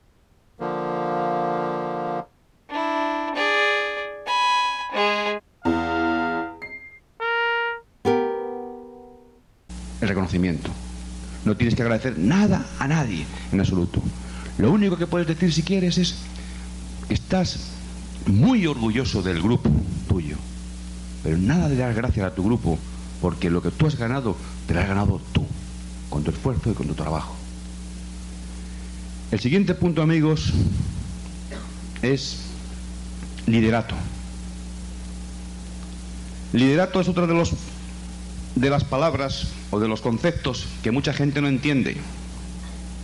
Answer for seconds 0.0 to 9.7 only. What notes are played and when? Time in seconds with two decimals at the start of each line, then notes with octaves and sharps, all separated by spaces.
0.60 D3 F3 A#3
2.69 D4 E4
3.35 G#4 D5
4.26 G#5 B5
4.92 G#3 G#4
5.65 E2 F5
6.62 C7
7.21 A#4
8.05 B3 G4 A#4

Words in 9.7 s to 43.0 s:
el reconocimiento. No tienes que agradecer nada a nadie en absoluto. Lo único que puedes decir si quieres es que estás muy orgulloso del grupo tuyo. Pero nada de dar gracias a tu grupo, porque lo que tú has ganado, te lo has ganado tú, con tu esfuerzo y con tu trabajo. El siguiente punto, amigos, es liderato. Liderato es otra de los de las palabras o de los conceptos que mucha gente no entiende.